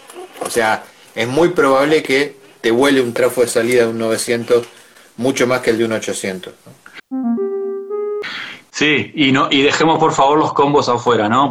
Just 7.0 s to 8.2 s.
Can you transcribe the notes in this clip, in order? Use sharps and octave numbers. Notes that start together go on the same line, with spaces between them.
C4
A#3
G4
G4
G#4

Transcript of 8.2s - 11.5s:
Sí, y no y dejemos por favor los combos afuera, ¿no?